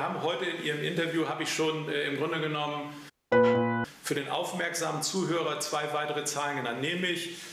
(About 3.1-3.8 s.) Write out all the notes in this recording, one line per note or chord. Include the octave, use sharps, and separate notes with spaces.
A#2 B4
A#2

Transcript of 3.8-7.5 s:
für den aufmerksamen Zuhörer zwei weitere Zahlen genannt, nämlich